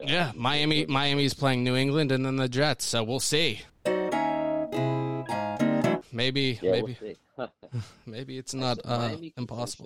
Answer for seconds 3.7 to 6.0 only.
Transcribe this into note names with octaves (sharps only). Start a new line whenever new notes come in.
F#3 D#4 F#4 C5 D5
D#2 C#4 D#4 E5 G#5 A#5
C3 E4 G#4
G#2 F5 G#5 A#5
D3 G3 A#3 C4 D#4
E3 F#3 G#3 A3 D4 E4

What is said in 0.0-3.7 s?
Uh, Yeah, Miami. Miami's playing New England, and then the Jets. So we'll see.